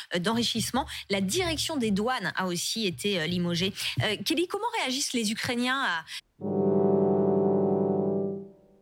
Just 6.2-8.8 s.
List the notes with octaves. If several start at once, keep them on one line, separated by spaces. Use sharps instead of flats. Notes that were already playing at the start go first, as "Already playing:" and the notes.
G#2 D3 E3 F#3 G3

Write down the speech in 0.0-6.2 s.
d'enrichissement. La direction des douanes a aussi été limogée. Kelly, comment réagissent les Ukrainiens